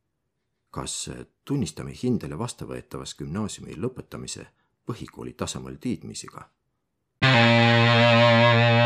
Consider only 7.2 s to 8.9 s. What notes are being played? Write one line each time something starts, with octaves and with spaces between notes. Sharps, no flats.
C3
A#2